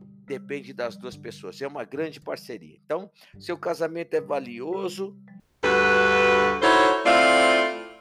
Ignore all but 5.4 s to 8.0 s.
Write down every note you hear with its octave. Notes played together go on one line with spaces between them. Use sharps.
D2 G2 F#4 A4 B4
D#4 E4 F#4 A4 C5 C#5
A3 C4 E4 F4 D5 F5